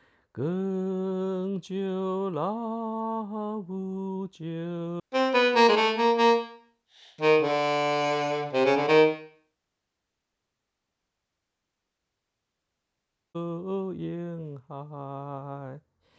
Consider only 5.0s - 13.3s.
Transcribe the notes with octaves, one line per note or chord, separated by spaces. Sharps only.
C4
B3
A#3
G#3
A3
A#3
A#3
D#3
D3
C3
C#3
D3
D#3